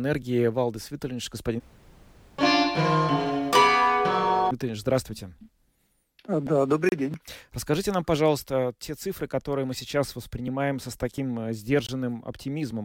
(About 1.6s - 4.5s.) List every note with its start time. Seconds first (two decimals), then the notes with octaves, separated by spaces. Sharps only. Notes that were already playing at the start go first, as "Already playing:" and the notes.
2.38 C#4 D4 F4
2.75 G#2 D#3 F3
3.09 C#3
3.53 B3 G4 G#4 B5 D6
4.05 A#2 F#3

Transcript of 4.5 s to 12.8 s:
Витальевич, здравствуйте. А, да, добрый день. Расскажите нам, пожалуйста, те цифры, которые мы сейчас воспринимаем со с таким э, сдержанным оптимизмом.